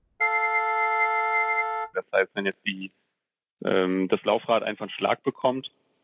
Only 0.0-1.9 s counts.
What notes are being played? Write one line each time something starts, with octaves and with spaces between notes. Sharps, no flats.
A4 F5 C7